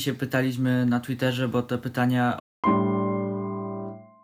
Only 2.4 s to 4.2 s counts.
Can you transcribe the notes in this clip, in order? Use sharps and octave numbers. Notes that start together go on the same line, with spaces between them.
A2 G3 D4 C6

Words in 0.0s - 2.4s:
się pytaliśmy na Twitterze, bo te pytania